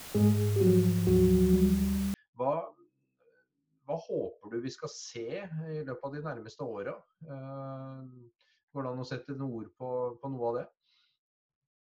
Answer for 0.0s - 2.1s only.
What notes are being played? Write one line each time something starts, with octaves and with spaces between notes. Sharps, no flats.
G#2 G#3 G#4
G4
F3 F#3 F#4
D2 F#3 F#4
G3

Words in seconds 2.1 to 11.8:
hva, hva håper du vi skal se i løpet av de nærmeste åra? Eh, går det an å sette noen ord på, på, noe av det?